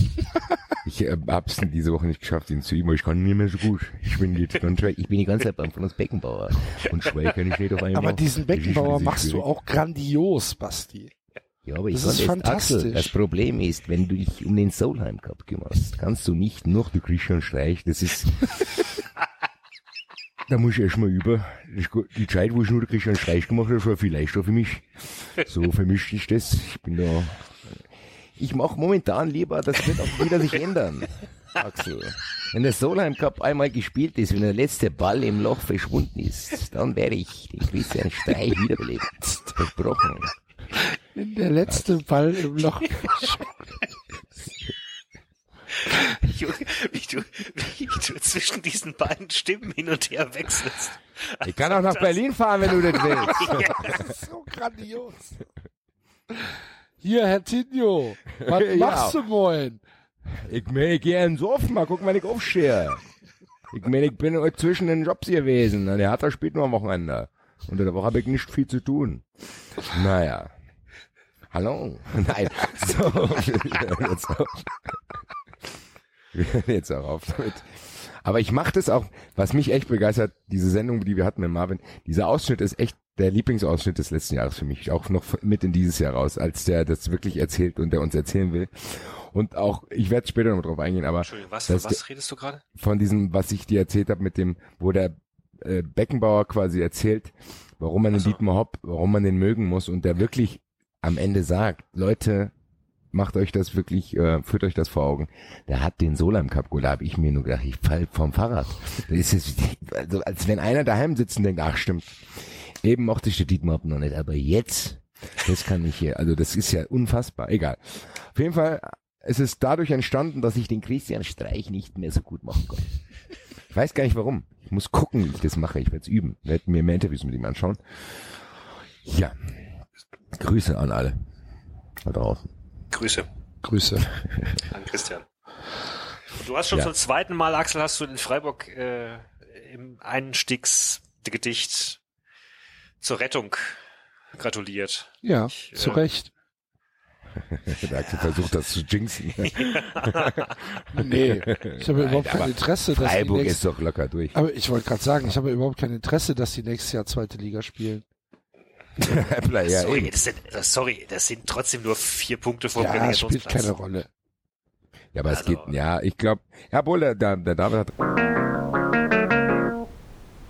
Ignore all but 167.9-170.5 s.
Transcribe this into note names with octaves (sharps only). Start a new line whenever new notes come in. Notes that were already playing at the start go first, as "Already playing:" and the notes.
C3 D#3 F#3
E2 A#3
C3 E3 G3
C#2
C#3 F3 G#3
D#2 A#3
D#3 F#3 A3
C#2 A#3
C#3 F3 G#3